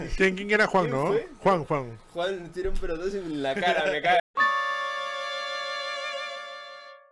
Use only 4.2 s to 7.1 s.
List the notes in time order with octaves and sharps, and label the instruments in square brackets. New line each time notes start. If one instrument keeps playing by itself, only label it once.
[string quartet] C#5 D5 F5 [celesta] C#6 D#6 A6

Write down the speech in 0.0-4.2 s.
¿Quién, quién era Juan, ¿Quién no? fue? Juan, Juan. Juan tira un pelotazo y en la cara me cae